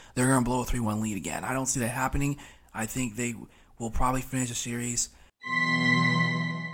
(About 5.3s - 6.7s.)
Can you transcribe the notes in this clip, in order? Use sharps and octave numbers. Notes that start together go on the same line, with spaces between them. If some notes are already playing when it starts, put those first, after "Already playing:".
B2 E3 F#3 C6 B6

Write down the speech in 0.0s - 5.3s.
they're going to blow a 3-1 lead again. I don't see that happening. I think they will probably finish the series